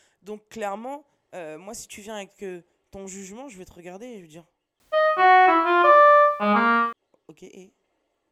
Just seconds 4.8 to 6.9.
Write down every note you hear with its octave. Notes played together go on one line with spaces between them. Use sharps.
D#5
F#4
E4
F4
D5
G#3
A#3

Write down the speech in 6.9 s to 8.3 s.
ok, et